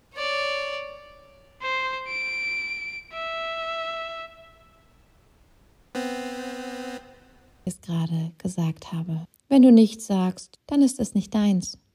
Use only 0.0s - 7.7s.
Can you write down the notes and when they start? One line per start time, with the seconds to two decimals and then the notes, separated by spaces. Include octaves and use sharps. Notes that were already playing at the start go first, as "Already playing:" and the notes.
0.14 C#5 D5
1.62 C5
2.08 D7
3.13 E5
5.95 B3 C4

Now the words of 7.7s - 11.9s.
es gerade gesagt habe. Wenn du nichts sagst, dann ist es nicht deins